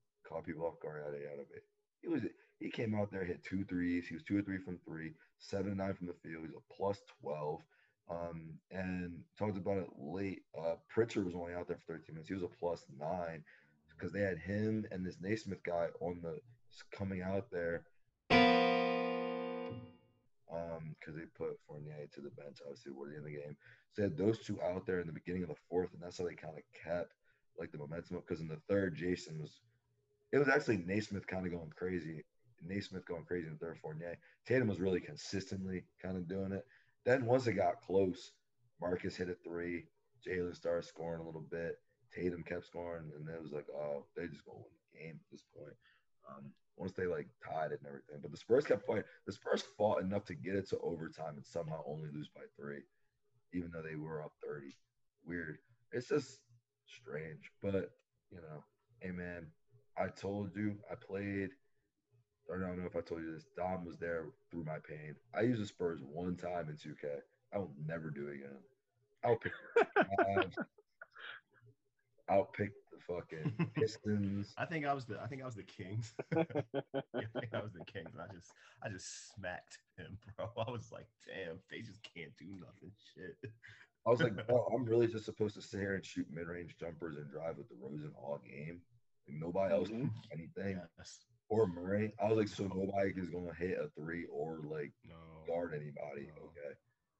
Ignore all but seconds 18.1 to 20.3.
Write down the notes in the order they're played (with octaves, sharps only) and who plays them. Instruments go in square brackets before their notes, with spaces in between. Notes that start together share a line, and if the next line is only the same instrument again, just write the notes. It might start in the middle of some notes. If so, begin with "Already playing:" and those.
[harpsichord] F3 B3 A#4 B4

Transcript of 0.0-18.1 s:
caught people off guard out of, out of it. He was he came out there, hit two threes. He was two or three from three, seven and nine from the field. He's a plus 12. Um, and talked about it late. Uh, Pritchard was only out there for 13 minutes. He was a plus nine because they had him and this Nesmith guy on the coming out there